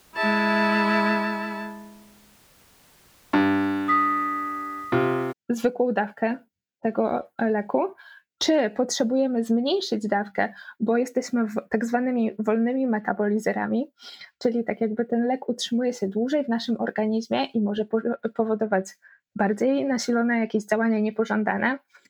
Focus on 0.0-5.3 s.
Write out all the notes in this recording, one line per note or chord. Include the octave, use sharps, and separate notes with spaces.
G#3 E4 E5 A5
G2
D#6 B6
C3 F4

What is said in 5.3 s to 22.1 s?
zwykłą dawkę tego leku, czy potrzebujemy zmniejszyć dawkę, bo jesteśmy tak zwanymi wolnymi metabolizerami, czyli tak jakby ten lek utrzymuje się dłużej w naszym organizmie i może powodować bardziej nasilone jakieś działania niepożądane,